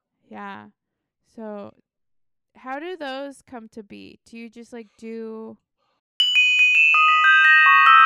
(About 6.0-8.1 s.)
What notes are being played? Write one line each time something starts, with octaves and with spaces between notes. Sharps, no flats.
F#7
D#7
D#7
E7
D#6
B6
G6
A#6
C#6
E6